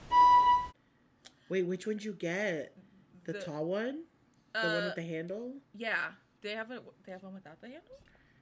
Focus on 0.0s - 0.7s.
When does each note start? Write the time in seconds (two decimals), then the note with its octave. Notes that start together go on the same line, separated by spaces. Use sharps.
0.12 B5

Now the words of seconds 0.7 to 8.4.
Wait, which one did you get? The, The- tall one, the one Uh, with the handle. yeah they have a they have one without the handle